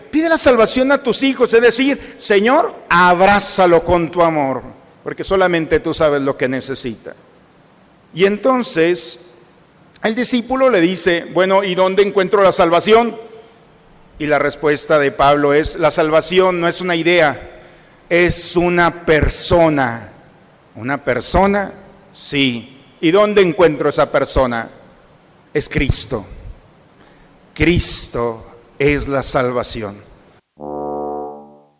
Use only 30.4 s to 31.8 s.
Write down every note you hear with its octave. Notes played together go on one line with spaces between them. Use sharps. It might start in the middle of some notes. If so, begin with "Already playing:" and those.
D2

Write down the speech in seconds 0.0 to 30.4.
Pide la salvación a tus hijos. Es decir, Señor, abrázalo con tu amor. Porque solamente tú sabes lo que necesita. Y entonces, Al discípulo le dice, bueno, ¿y dónde encuentro la salvación? Y la respuesta de Pablo es, la salvación no es una idea, es una persona. ¿Una persona? Sí. ¿Y dónde encuentro esa persona? Es Cristo. Cristo es la salvación.